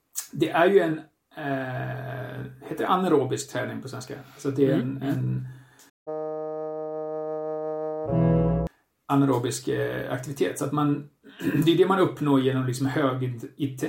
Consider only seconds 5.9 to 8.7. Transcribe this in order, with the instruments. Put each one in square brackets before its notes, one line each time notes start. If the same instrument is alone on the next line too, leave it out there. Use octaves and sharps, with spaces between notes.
[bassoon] D#3
[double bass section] B1 E3 [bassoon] C#3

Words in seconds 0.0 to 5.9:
Det är ju en... Eh, heter anaerobisk träning på svenska. Alltså det är en, mm. en